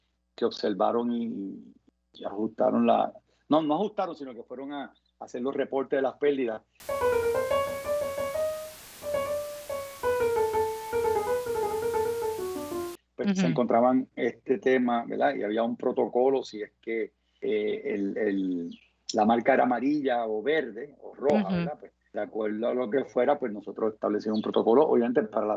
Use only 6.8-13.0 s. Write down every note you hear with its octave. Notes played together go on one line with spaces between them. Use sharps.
C#5
B4
A#4
A#4
C5
C#5
C#5
D5
C#5
C#5
D#5
D5
C#5
D5
C#5
B4
A#4
A4
A4
A#4
A4
G#4
B4
A#4
A4
G#4
A4
A#4
A4
A#4
A4
F#4
D4
F4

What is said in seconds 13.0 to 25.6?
pues se encontraban este tema, ¿verdad? Y había un protocolo si es que eh, el, el- la marca era amarilla o verde o roja. ¿verdad? Pues de acuerdo a lo que fuera, pues nosotros establecimos un protocolo, obviamente para la